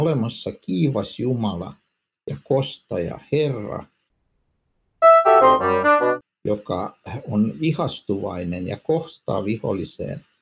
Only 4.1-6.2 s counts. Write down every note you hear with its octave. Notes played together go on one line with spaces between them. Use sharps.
E5
F#4 G4 A4 E5
D2 C3 C4 D#4 C6
F#2 G3
D4
B2 D4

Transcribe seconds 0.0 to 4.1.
olemassa kiivas Jumala ja kostaja Herra,